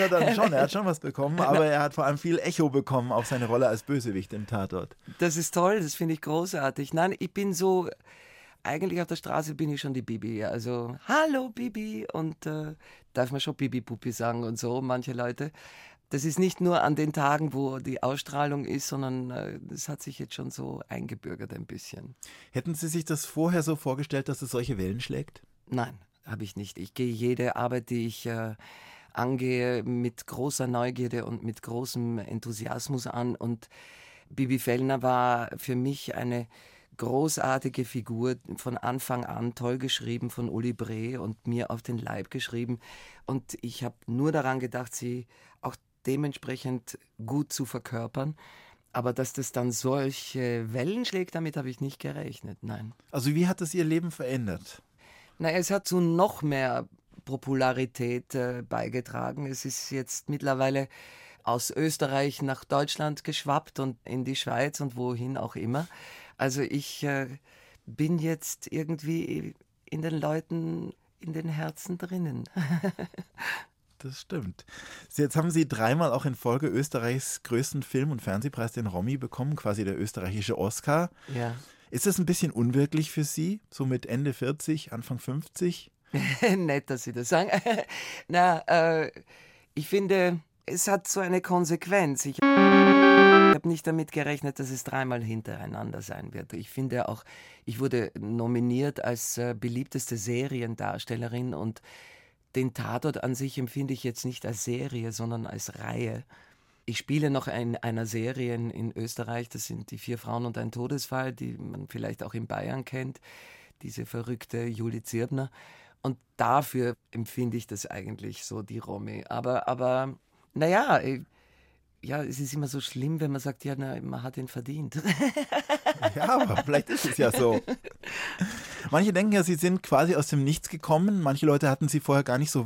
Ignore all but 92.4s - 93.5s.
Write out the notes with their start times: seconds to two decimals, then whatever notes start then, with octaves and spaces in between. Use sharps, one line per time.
92.42 C#4
92.57 G3
92.72 C#4
92.87 C#4
93.02 G4
93.17 G3
93.32 E4